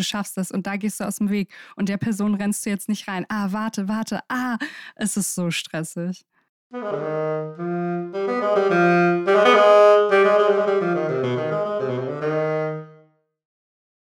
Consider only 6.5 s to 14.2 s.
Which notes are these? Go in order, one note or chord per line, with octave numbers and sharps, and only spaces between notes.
B3
G#3
D3
D#3
F3
G3
B3
G#3
G3
F3
G3
G#3
B3
G#3
G3
G#3
G#3
G3
G#3
G3
F3
D#3
C3
B2
D#3
G#3
G#3
C3
B2
C3
D3
D#3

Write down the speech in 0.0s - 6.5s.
schaffst das und da gehst du aus dem Weg und der Person rennst du jetzt nicht rein. Ah, warte, warte, ah, es ist so stressig